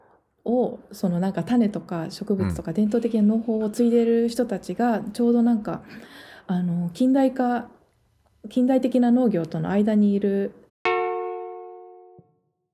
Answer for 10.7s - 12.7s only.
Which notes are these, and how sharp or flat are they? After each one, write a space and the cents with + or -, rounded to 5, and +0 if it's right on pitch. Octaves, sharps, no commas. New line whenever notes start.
F#4 -30 A4 +40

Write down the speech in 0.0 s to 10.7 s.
をそのなんか種とか植物とか伝統的な農法を継いでる人たちがちょうどなんかあの近代化近代的な農業との間にいる